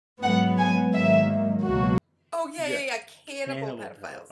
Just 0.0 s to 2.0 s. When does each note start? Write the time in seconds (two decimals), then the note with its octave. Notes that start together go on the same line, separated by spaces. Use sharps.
0.22 G#2 F#3 B3 F#5
0.58 G#5
0.93 G#2 D#3 F#3 A#3 E5
1.65 C#2 B2 F#3 A#3 F#4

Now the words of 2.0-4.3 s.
Oh yeah, yeah, yeah, cannibal, cannibal pedophiles.